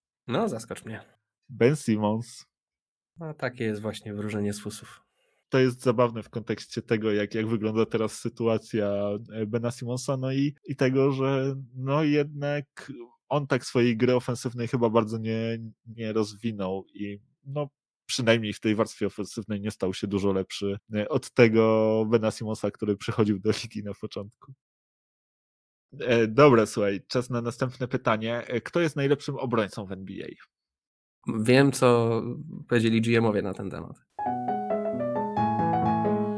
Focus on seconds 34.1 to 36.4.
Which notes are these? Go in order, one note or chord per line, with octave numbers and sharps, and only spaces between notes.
G#5
B2 F#5
G#3 F#5
G#3 E5
E5
B2
D5
G#3 A5
A2 G#5
E3 G#5
F#5
A2 G#5
G#3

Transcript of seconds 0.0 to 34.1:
No, zaskocz mnie. Ben Simmons. No, takie jest właśnie wróżenie z fusów. To jest zabawne w kontekście tego, jak, jak wygląda teraz sytuacja e, Bena Simonsa, no i, i tego, że no jednak on tak swojej gry ofensywnej chyba bardzo nie, nie rozwinął i no przynajmniej w tej warstwie ofensywnej nie stał się dużo lepszy e, od tego Bena Simonsa, który przychodził do ligi na początku. E, dobra, słuchaj, czas na następne pytanie. E, kto jest najlepszym obrońcą w NBA? Wiem, co powiedzieli GM-owie na ten temat.